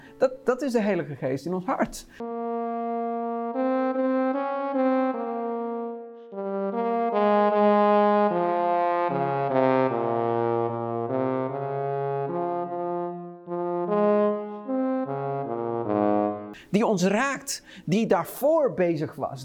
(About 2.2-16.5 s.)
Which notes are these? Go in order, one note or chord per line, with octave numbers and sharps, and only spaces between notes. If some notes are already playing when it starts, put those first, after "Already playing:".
Already playing: A#3
C4
C4
C#4
C4
A#3
G3
A#3
G#3
G#3
F3
C#3
C3
A#2
A#2
C3
C#3
F3
F3
F3
G#3
C4
C#3
A#2
G#2